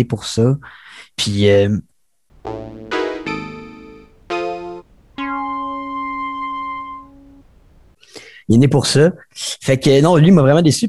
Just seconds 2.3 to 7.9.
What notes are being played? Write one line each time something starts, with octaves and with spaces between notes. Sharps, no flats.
A#1 A2
D#4 E4 F#4 G#4 A#4 B4
G#1 D#2 A4 D#6 D7
F3 F4 A4 D#6 D#7
C#4 C6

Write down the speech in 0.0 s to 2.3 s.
pour ça. Puis euh,